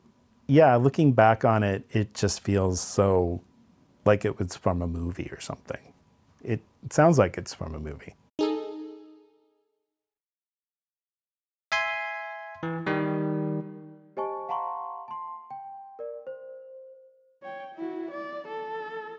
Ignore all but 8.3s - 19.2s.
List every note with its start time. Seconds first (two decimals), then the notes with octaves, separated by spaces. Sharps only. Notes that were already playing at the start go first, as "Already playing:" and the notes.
8.39 D#4 G#4 A4
11.72 E5 G#5 C6
12.63 E3
12.87 D#3 G3
14.17 G4 C5 D#5 G#5 A5 C#6
14.49 F5 F#5 A5 A#5 C6 C#6
15.08 A5 C6
15.51 G5
15.99 A#4 D5
16.27 C5
17.42 C#5 G5
17.75 E4 F#4
18.11 D5
18.48 A4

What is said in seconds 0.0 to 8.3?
yeah, looking back on it, it just feels so like it was from a movie or something. It, sounds like it's from a movie.